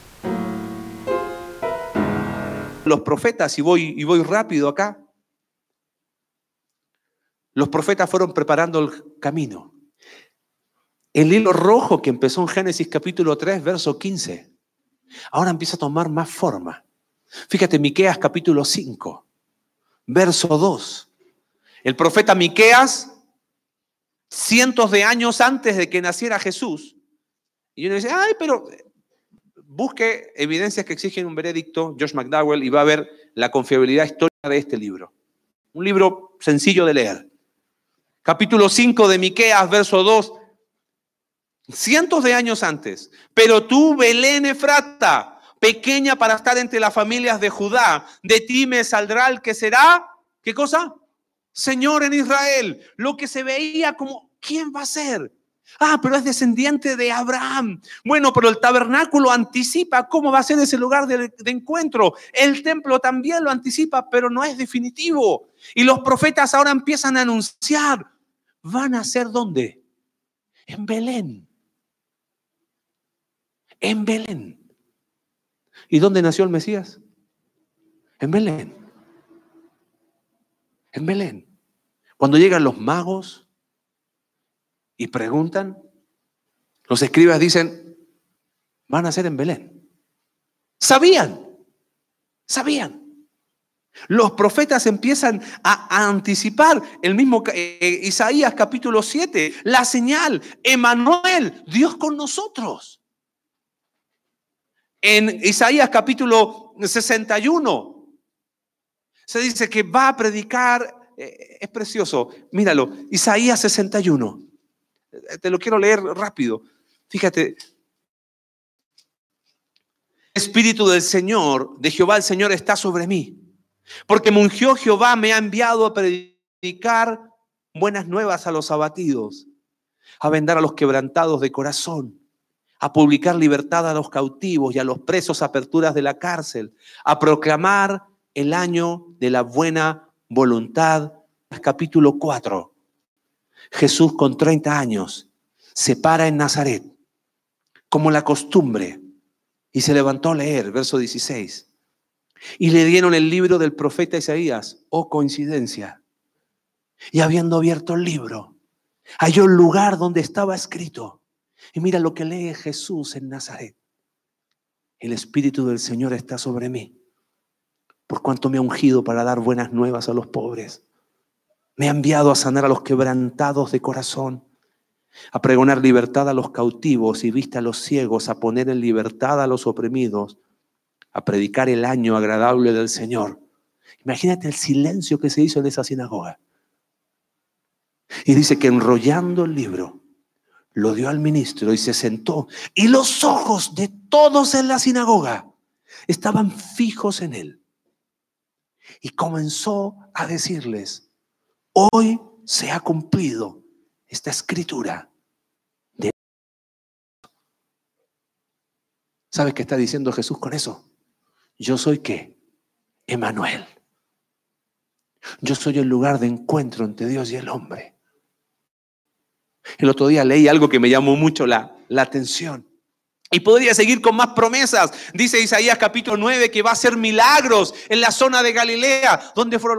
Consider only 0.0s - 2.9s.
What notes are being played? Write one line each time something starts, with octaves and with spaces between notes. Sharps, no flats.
A2 F#3 A#3
F4 G#4 C5
A#4 B4 E5
G1 E2 G#2 C#3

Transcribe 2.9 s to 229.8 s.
los profetas, y voy, y voy rápido acá, los profetas fueron preparando el camino. El hilo rojo que empezó en Génesis capítulo 3, verso 15, ahora empieza a tomar más forma. Fíjate, Miqueas capítulo 5, verso 2. El profeta Miqueas, cientos de años antes de que naciera Jesús, y uno dice, ay, pero busque evidencias que exigen un veredicto, Josh McDowell, y va a ver la confiabilidad histórica de este libro. Un libro sencillo de leer. Capítulo 5 de Miqueas, verso 2. Cientos de años antes. Pero tú, Belén Efrata, pequeña para estar entre las familias de Judá, de ti me saldrá el que será, ¿qué cosa? Señor en Israel. Lo que se veía como, ¿quién va a ser? Ah, pero es descendiente de Abraham. Bueno, pero el tabernáculo anticipa cómo va a ser ese lugar de, encuentro. El templo también lo anticipa, pero no es definitivo. Y los profetas ahora empiezan a anunciar, van a ser dónde? En Belén. En Belén. ¿Y dónde nació el Mesías? En Belén. En Belén. Cuando llegan los magos, y preguntan, los escribas dicen, van a ser en Belén. Sabían, sabían. Los profetas empiezan a, anticipar el mismo eh, Isaías capítulo 7, la señal, Emanuel, Dios con nosotros. En Isaías capítulo 61 se dice que va a predicar, eh, es precioso, míralo, Isaías 61. Te lo quiero leer rápido. Fíjate. Espíritu del Señor, de Jehová el Señor está sobre mí. Porque me ungió Jehová, me ha enviado a predicar buenas nuevas a los abatidos, a vendar a los quebrantados de corazón, a publicar libertad a los cautivos y a los presos aperturas de la cárcel, a proclamar el año de la buena voluntad. Capítulo 4. Jesús con 30 años se para en Nazaret, como la costumbre, y se levantó a leer, verso 16. Y le dieron el libro del profeta Isaías, oh coincidencia. Y habiendo abierto el libro, halló el lugar donde estaba escrito. Y mira lo que lee Jesús en Nazaret. El Espíritu del Señor está sobre mí, por cuanto me ha ungido para dar buenas nuevas a los pobres me ha enviado a sanar a los quebrantados de corazón, a pregonar libertad a los cautivos y vista a los ciegos, a poner en libertad a los oprimidos, a predicar el año agradable del Señor. Imagínate el silencio que se hizo en esa sinagoga. Y dice que enrollando el libro, lo dio al ministro y se sentó. Y los ojos de todos en la sinagoga estaban fijos en él. Y comenzó a decirles, Hoy se ha cumplido esta escritura. ¿Sabes qué está diciendo Jesús con eso? Yo soy qué? Emanuel. Yo soy el lugar de encuentro entre Dios y el hombre. El otro día leí algo que me llamó mucho la, la atención. Y podría seguir con más promesas. Dice Isaías capítulo 9 que va a hacer milagros en la zona de Galilea. ¿Dónde fueron